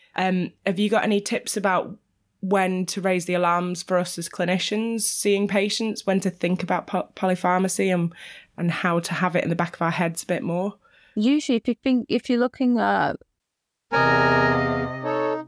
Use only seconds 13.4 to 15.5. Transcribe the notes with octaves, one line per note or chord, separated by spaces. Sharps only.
E2 C3 A#4 D#5 G#5 A#5
F5
D#4 A4 C#5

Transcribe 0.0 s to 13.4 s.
Um, have you got any tips about when to raise the alarms for us as clinicians seeing patients, when to think about polypharmacy and and how to have it in the back of our heads a bit more? Usually, if you think if you're looking at